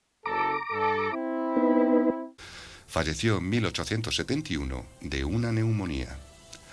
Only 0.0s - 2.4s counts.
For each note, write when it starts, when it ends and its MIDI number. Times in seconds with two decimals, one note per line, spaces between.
0.26 0.55 30
0.26 0.55 69
0.26 1.15 82
0.26 1.15 86
0.71 1.08 43
0.71 1.08 69
1.12 2.28 60
1.12 2.28 64
1.56 2.10 59
1.56 2.10 63
1.56 2.10 71